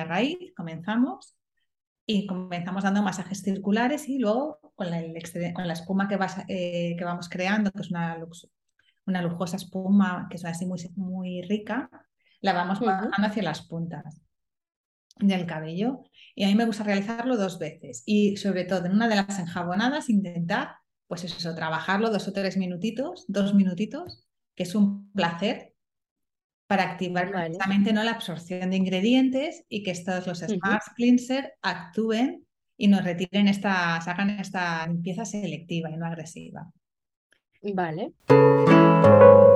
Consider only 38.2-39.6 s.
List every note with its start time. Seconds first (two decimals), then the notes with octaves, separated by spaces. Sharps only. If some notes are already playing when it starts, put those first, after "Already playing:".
38.30 C#3 A4 B4
38.67 E3 G#3 C#4 E4
39.04 G#2 C#5
39.12 C5
39.21 B4 C#5